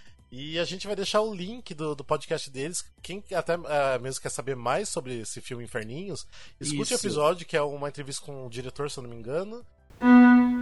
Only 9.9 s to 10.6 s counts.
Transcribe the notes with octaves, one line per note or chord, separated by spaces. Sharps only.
B3